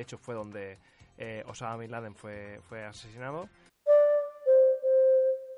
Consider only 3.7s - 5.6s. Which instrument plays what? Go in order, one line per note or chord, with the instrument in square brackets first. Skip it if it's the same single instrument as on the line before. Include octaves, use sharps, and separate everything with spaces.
[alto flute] D5
C5
C5